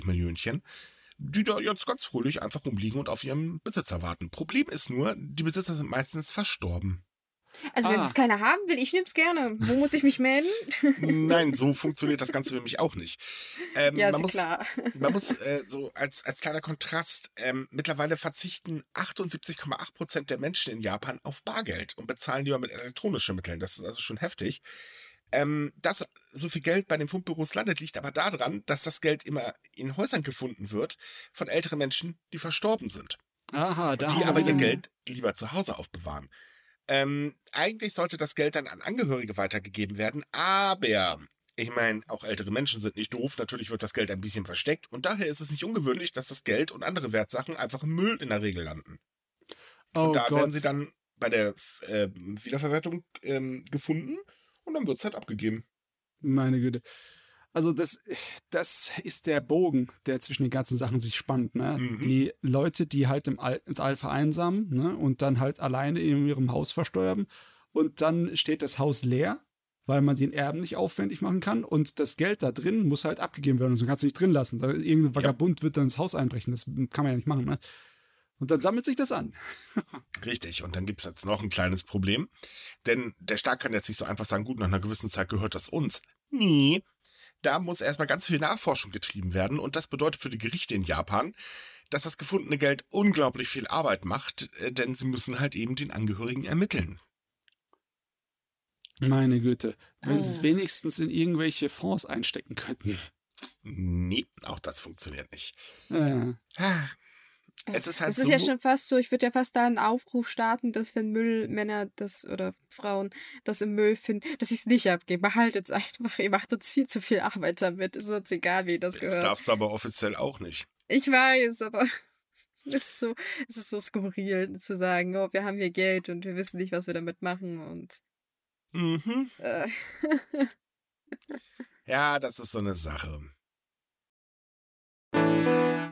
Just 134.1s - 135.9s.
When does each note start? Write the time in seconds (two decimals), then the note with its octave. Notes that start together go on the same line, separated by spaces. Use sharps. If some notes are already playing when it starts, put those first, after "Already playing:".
135.14 A2 E3 D4
135.46 B3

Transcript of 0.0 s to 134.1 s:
Millionchen, die da jetzt ganz fröhlich einfach rumliegen und auf ihren Besitzer warten. Problem ist nur, die Besitzer sind meistens verstorben. Also wenn Ah. es keiner haben will, ich nehme es gerne. Wo muss ich mich melden? Nein, so funktioniert das Ganze nämlich auch nicht. Ähm, ja, man ist muss, klar. Man muss äh, so als, als kleiner Kontrast, ähm, mittlerweile verzichten 78,8 Prozent der Menschen in Japan auf Bargeld und bezahlen lieber mit elektronischen Mitteln. Das ist also schon heftig. Ähm, dass so viel Geld bei den Fundbüros landet, liegt aber daran, dass das Geld immer in Häusern gefunden wird von älteren Menschen, die verstorben sind. Aha, da Die aber ihr Geld lieber zu Hause aufbewahren. Ähm, eigentlich sollte das Geld dann an Angehörige weitergegeben werden, aber ich meine, auch ältere Menschen sind nicht doof. Natürlich wird das Geld ein bisschen versteckt und daher ist es nicht ungewöhnlich, dass das Geld und andere Wertsachen einfach im Müll in der Regel landen. Oh und da Gott. werden sie dann bei der äh, Wiederverwertung ähm, gefunden und dann wird's halt abgegeben. Meine Güte. Also das, das ist der Bogen, der zwischen den ganzen Sachen sich spannt. Ne? Mhm. Die Leute, die halt im All, ins All vereinsamen ne? und dann halt alleine in ihrem Haus versteuern und dann steht das Haus leer, weil man den Erben nicht aufwendig machen kann und das Geld da drin muss halt abgegeben werden und so kannst du nicht drin lassen. Da, irgendein Vagabund wird dann ins Haus einbrechen, das kann man ja nicht machen. Ne? Und dann sammelt sich das an. Richtig, und dann gibt's jetzt noch ein kleines Problem. Denn der Staat kann jetzt nicht so einfach sagen, gut, nach einer gewissen Zeit gehört das uns. Nee. Da muss erstmal ganz viel Nachforschung getrieben werden. Und das bedeutet für die Gerichte in Japan, dass das gefundene Geld unglaublich viel Arbeit macht, äh, denn sie müssen halt eben den Angehörigen ermitteln. Meine Güte. Wenn sie es wenigstens in irgendwelche Fonds einstecken könnten. Nee, auch das funktioniert nicht. Äh, Ah, Es ist halt ist so, ja schon fast so, ich würde ja fast da einen Aufruf starten, dass wenn Müllmänner das oder Frauen das im Müll finden, dass sie es nicht abgeben. Behaltet es einfach. Ihr macht uns viel zu viel Arbeit damit. Ist uns egal, wie das das gehört. darfst du aber offiziell auch nicht. Ich weiß, aber es ist so, es ist so skurril zu sagen, oh, wir haben hier Geld und wir wissen nicht, was wir damit machen und Mhm. äh, Ja, das ist so eine Sache.